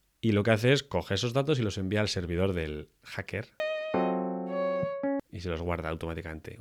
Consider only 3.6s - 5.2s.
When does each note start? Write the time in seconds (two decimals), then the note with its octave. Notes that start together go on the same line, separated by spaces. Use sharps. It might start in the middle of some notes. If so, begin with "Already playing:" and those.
Already playing: D#5
3.94 F#3 C4 F4 A4
4.49 C#5
5.03 C#4